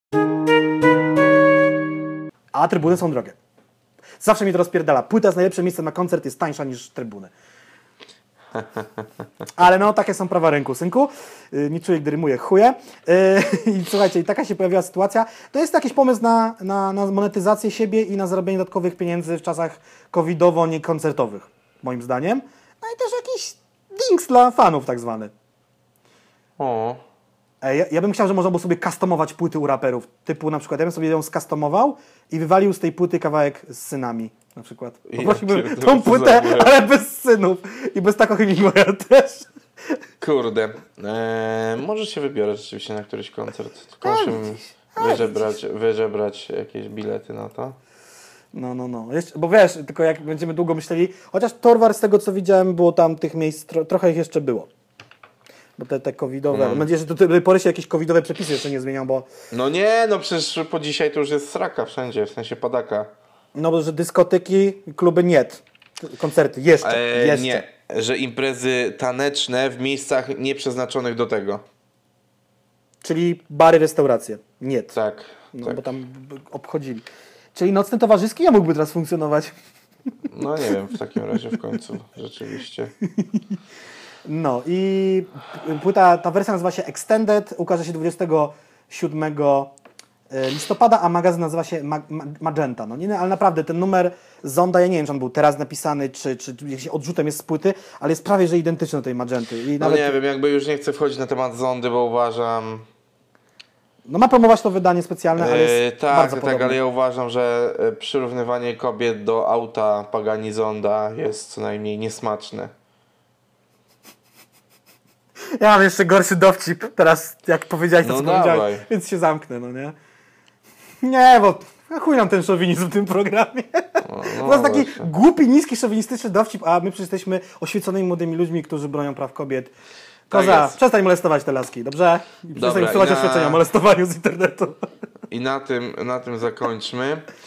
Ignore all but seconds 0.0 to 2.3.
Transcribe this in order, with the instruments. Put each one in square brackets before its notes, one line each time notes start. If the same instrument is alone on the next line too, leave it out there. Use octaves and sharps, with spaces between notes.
[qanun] D#3 [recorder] G#4
[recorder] A#4
[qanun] D#3 [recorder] B4
[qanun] G3 [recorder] C#5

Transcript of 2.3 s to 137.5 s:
A trybuny są drogie. Zawsze mi to rozpierdala. Płyta jest najlepsze miejsce na koncert, jest tańsza niż trybuny. Ale no, takie są prawa rynku, synku. Nie czuję, gdy rymuję chuje. Yy, I słuchajcie, i taka się pojawiła sytuacja. To jest jakiś pomysł na, na, na monetyzację siebie i na zarobienie dodatkowych pieniędzy w czasach covidowo-niekoncertowych, moim zdaniem. No i też jakiś dings dla fanów tak zwany. O, Ja, ja bym chciał, że można było sobie customować płyty u raperów. Typu na przykład, ja bym sobie ją skustomował i wywalił z tej płyty kawałek z synami. Na przykład. Ja Poprosiłbym pierdolę, tą płytę, ale bez synów. I bez takiego Hemingwaya też. kurde. Eee, może się wybiorę rzeczywiście na któryś koncert. Tylko A, musimy a, wyżebrać, wyżebrać jakieś bilety na to. No, no, no. Jeszcze, bo wiesz, tylko jak będziemy długo myśleli, chociaż Torwar z tego co widziałem, było tam tych miejsc, tro, trochę ich jeszcze było. Bo te, te covidowe, mam nadzieję, że do tej pory się jakieś covidowe przepisy jeszcze nie zmienią, bo No nie, no przecież po dzisiaj to już jest sraka wszędzie, w sensie padaka. No że dyskoteki, kluby nie. Koncerty jeszcze, Eee, jeszcze. nie, że imprezy taneczne w miejscach nieprzeznaczonych do tego. Czyli bary, restauracje. Nie. Tak, No tak. bo tam obchodzili. Czyli nocny towarzyski ja mógłby teraz funkcjonować. No nie wiem, w takim razie w końcu, rzeczywiście. No i płyta, ta wersja nazywa się Extended, ukaże się 27 e, e, listopada, a magazyn nazywa się Ma- Ma- Magenta. No nie, no, ale naprawdę ten numer Zonda, ja nie wiem, czy on był teraz napisany, czy, czy jakimś odrzutem jest z płyty, ale jest prawie, że identyczny do tej Magenty. I No nawet, nie wiem, jakby już nie chcę wchodzić na temat zondy, bo uważam... no ma promować to wydanie specjalne, ale jest Yy, tak, bardzo tak, podobne. ale ja uważam, że e, przyrównywanie kobiet do auta Pagani Zonda jest co najmniej niesmaczne. Ja mam jeszcze gorszy dowcip teraz, jak powiedziałeś to, No co dawaj. powiedziałeś, więc się zamknę, no nie? Nie, bo chuj nam ten szowinizm w tym programie. No, to jest taki właśnie. głupi, niski, szowinistyczny dowcip, a my przecież jesteśmy oświeconymi młodymi ludźmi, którzy bronią praw kobiet. Koza, Tak przestań molestować te laski, dobrze? I przestań Dobra, usuwać na- oświadczenia o molestowaniu z internetu. I na tym, na tym zakończmy.